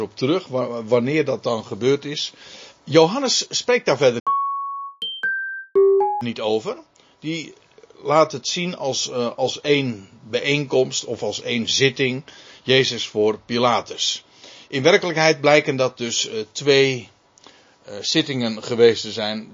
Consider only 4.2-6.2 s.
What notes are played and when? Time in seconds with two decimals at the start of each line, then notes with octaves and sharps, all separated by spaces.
4.27 C#6
5.02 G7
5.23 G6
5.75 G4
6.00 G#5